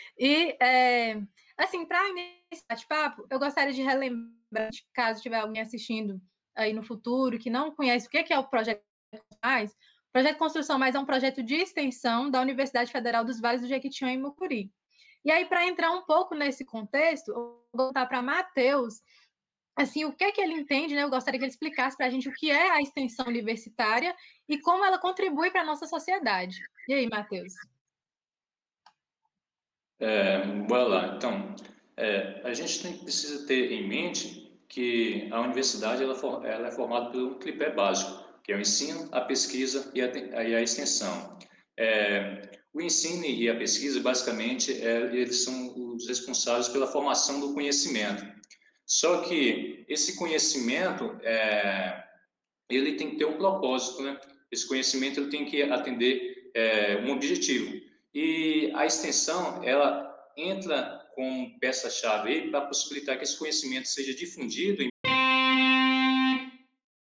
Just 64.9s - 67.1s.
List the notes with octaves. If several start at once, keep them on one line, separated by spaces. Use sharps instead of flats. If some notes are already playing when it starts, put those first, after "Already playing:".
C4 C5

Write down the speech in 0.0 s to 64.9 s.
E, é, assim, para iniciar bate-papo, eu gostaria de relembrar, caso tiver alguém assistindo aí no futuro que não conhece o que é o projeto mais, o projeto Construção Mais é um projeto de extensão da Universidade Federal dos Vales do Jequitinhonha e Mucuri. E aí, para entrar um pouco nesse contexto, eu vou voltar para Matheus, assim, o que é que ele entende, né? Eu gostaria que ele explicasse para a gente o que é a extensão universitária e como ela contribui para a nossa sociedade. E aí, Matheus? É, bora lá. Então, é, a gente tem, precisa ter em mente que a universidade ela, ela é formada por um tripé básico que é o ensino, a pesquisa e a, e a extensão. É, o ensino e a pesquisa, basicamente, é, eles são os responsáveis pela formação do conhecimento. Só que esse conhecimento, é, ele tem que ter um propósito, né? Esse conhecimento ele tem que atender é, um objetivo. E a extensão, ela entra como peça-chave para possibilitar que esse conhecimento seja difundido em